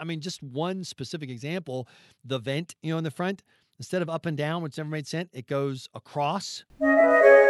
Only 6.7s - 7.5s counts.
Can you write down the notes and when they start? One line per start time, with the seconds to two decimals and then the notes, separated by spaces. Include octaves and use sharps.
6.80 C#4 D#5
6.94 E5
7.00 B4
7.07 D#5
7.21 G#4 C#5